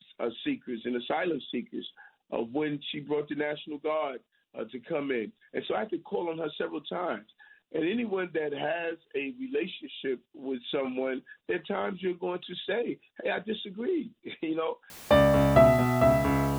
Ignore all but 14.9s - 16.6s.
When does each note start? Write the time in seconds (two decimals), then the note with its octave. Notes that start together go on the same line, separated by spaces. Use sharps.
15.11 C#2 D5
15.34 C#2
15.56 B2 E5
15.79 B2
16.01 C#2 E5
16.24 C#2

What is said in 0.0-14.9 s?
uh, seekers and asylum seekers uh, when she brought the National Guard uh, to come in. And so I had to call on her several times. And anyone that has a relationship with someone, there are times you're going to say, "Hey, I disagree," you know.